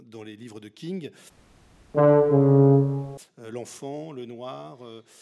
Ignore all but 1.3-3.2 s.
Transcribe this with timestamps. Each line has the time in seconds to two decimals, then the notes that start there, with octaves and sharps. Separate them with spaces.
1.96 D3
2.30 C#3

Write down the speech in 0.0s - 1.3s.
livres de King,